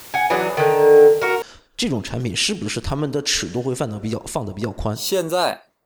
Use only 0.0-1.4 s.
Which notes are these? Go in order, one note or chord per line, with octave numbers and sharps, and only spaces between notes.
F#5 G#5
E3 F#3 D4 G#4
D3 D#3
F#4 A#4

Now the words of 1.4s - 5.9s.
这种产品是不是他们的尺度会放的比较放的比较宽？现在